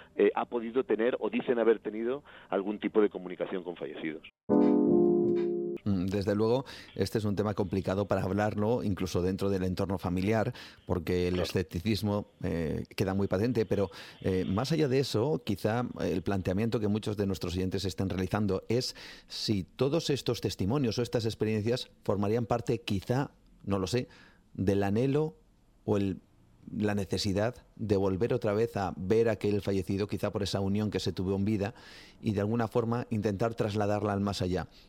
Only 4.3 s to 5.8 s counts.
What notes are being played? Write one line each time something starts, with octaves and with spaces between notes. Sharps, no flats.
F3 G#3 B3 D4 F4
F3 G#3 B3 D4 F4
F3 G#3 C4 F4